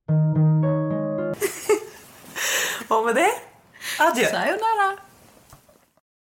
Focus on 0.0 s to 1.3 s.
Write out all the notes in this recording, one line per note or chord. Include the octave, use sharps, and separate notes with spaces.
D#3
D#3
C#5
G#3
F4